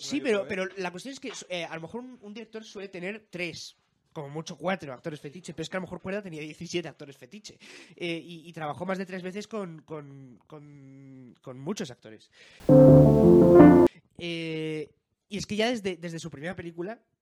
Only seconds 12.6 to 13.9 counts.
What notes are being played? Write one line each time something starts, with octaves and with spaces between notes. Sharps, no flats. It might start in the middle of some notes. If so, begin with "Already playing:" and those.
D3 C4
D2
A3
F2
F3
F4
F2 D4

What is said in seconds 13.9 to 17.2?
Eh, y es que ya desde, desde su primera película,